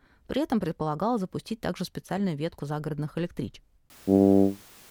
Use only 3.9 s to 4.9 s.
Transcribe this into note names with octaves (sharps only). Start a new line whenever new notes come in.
G2